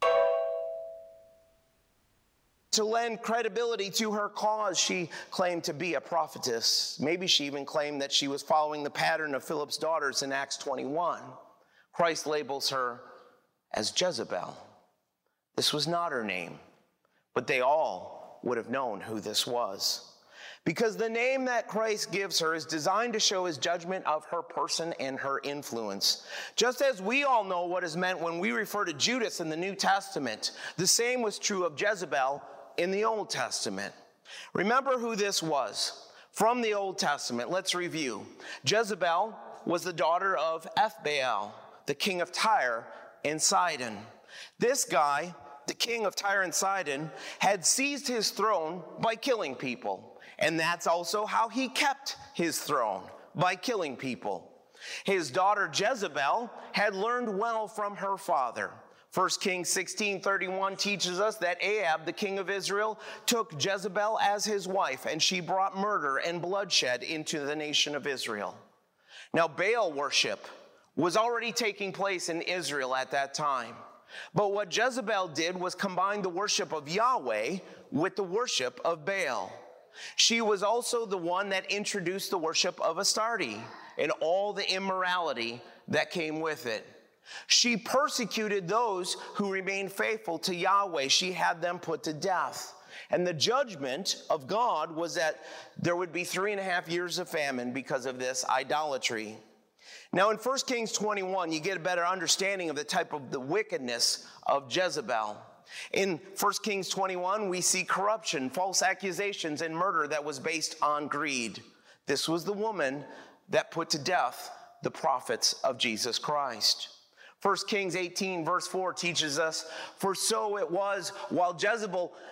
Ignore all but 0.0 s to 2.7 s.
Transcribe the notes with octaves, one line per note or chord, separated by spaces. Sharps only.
B4 C#5 E5 G5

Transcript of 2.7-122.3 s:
to lend credibility to her cause, she claimed to be a prophetess. Maybe she even claimed that she was following the pattern of Philip's daughters in Acts 21. Christ labels her as Jezebel. This was not her name, but they all would have known who this was. Because the name that Christ gives her is designed to show his judgment of her person and her influence. Just as we all know what is meant when we refer to Judas in the New Testament, the same was true of Jezebel in the Old Testament. Remember who this was. From the Old Testament, let's review. Jezebel was the daughter of Ethbaal, the king of Tyre and Sidon. This guy king of Tyre and Sidon, had seized his throne by killing people. And that's also how he kept his throne, by killing people. His daughter Jezebel had learned well from her father. 1 Kings 16:31 teaches us that Ahab, the king of Israel, took Jezebel as his wife, and she brought murder and bloodshed into the nation of Israel. Now, Baal worship was already taking place in Israel at that time. But what Jezebel did was combine the worship of Yahweh with the worship of Baal. She was also the one that introduced the worship of Astarte and all the immorality that came with it. She persecuted those who remained faithful to Yahweh. She had them put to death. And the judgment of God was that there would be three and a half years of famine because of this idolatry. Now, in 1 Kings 21, you get a better understanding of the type of the wickedness of Jezebel. In 1 Kings 21, we see corruption, false accusations, and murder that was based on greed. This was the woman that put to death the prophets of Jesus Christ. 1 Kings 18, verse 4 teaches us, For so it was while Jezebel